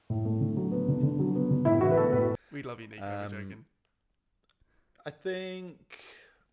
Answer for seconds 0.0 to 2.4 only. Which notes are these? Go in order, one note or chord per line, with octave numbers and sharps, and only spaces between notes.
A2
A3
D3
F#3
B3
D3
D3
F#3
B3
D3
A2 E4
E3 F#4
B4
B3 A4
A2 B4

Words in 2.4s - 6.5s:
We love you, Nico. Um, joking. I think